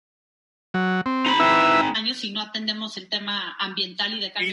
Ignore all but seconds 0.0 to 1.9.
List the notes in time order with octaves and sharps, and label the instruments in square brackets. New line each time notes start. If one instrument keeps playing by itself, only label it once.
[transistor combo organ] F#3
C4
[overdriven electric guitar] D#4 B5
[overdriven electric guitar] C4 D#4 [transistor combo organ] E4 B4 E5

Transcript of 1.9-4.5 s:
años si no atendemos el tema ambiental y de cambio.